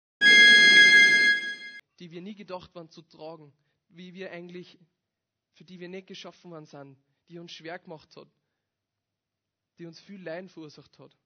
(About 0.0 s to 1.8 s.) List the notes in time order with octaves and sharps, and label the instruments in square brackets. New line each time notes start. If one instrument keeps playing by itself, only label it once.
[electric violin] G#6 C7